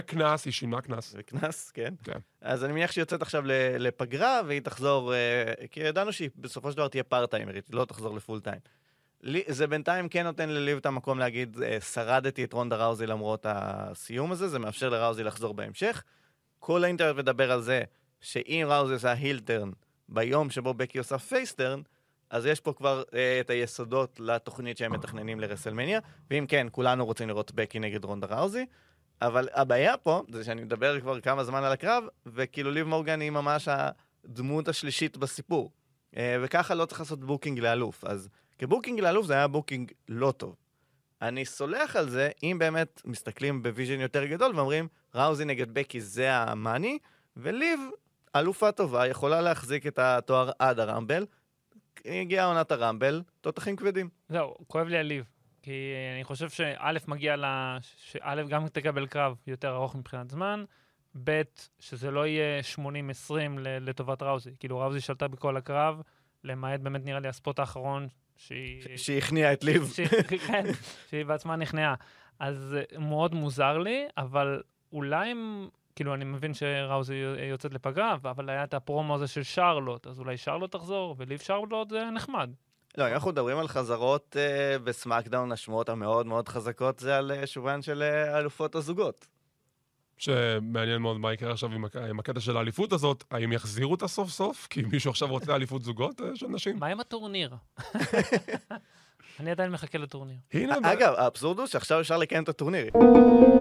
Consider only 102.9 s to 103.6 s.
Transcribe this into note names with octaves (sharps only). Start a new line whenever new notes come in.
A#3
B3
B3
A#3
C4